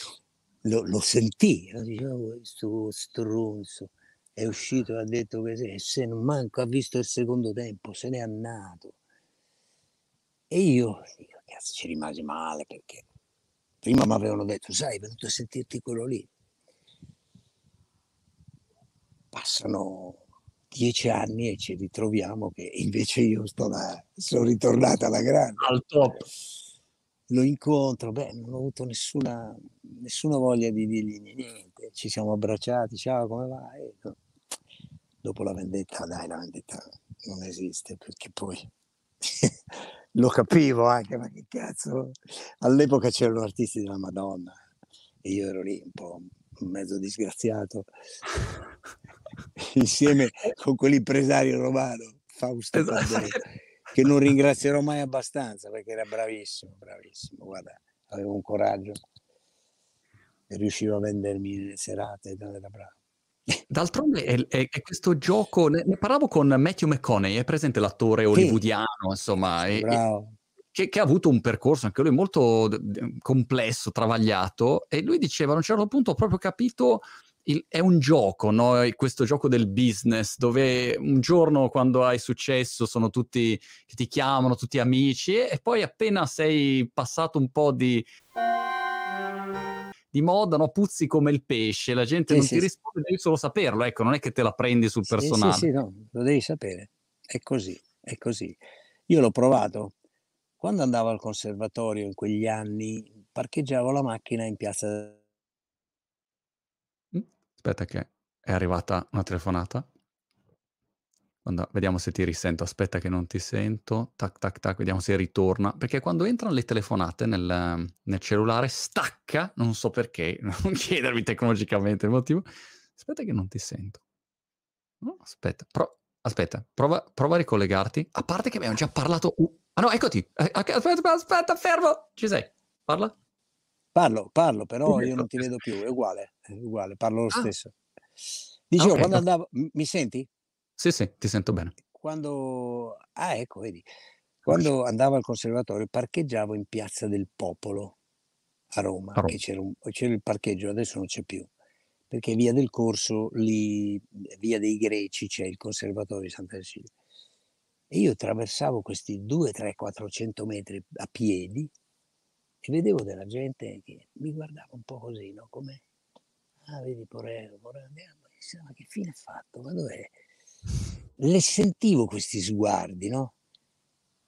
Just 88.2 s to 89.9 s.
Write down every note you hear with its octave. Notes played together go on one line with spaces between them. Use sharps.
A#3 F4 F#4 G5 C6
G3
C#2 G4 A#4 B4 G5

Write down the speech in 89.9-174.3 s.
di moda, no? puzzi come il pesce, la gente sì, non sì, ti risponde, devi solo saperlo, ecco, non è che te la prendi sul personale. Sì, sì, no, lo devi sapere, è così, è così. Io l'ho provato, quando andavo al conservatorio in quegli anni, parcheggiavo la macchina in piazza... Aspetta che è arrivata una telefonata. Quando, vediamo se ti risento. Aspetta che non ti sento. Tac, tac, tac. Vediamo se ritorna. Perché quando entrano le telefonate nel, nel cellulare stacca. Non so perché. Non chiedermi tecnologicamente il motivo. Aspetta che non ti sento. No, aspetta. Pro- aspetta. Prova, prova, a ricollegarti. A parte che abbiamo già parlato... Uh, ah no, eccoti. Eh, aspetta, aspetta, fermo. Ci sei. Parla. Parlo, parlo, però io non ti vedo più. È uguale. È uguale. Parlo lo ah. stesso. Dicevo, okay. quando andavo, mi senti? Sì, sì, ti sento bene. Quando, ah, ecco, vedi, quando andavo al conservatorio parcheggiavo in Piazza del Popolo a Roma, a Roma. C'era, un, c'era, il parcheggio, adesso non c'è più, perché via del Corso, lì, via dei Greci, c'è il conservatorio di Santa Cecilia. E io attraversavo questi 2, 3, 400 metri a piedi e vedevo della gente che mi guardava un po' così, no? Come ah vedi Porello, Porello andiamo, ma che fine ha fatto, ma dov'è? Le sentivo questi sguardi, no?